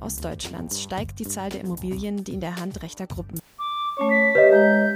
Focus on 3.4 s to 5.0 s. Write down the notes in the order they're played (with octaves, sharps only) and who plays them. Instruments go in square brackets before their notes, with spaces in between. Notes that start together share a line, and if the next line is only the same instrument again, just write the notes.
[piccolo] D6
[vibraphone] A3 C#4 C#5 [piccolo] C#6
[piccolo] B6
[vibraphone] G4 E5 [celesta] B4 C#5 D#5
[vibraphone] G#3 A#5 [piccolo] G6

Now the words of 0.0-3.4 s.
Ostdeutschlands steigt die Zahl der Immobilien, die in der Hand rechter Gruppen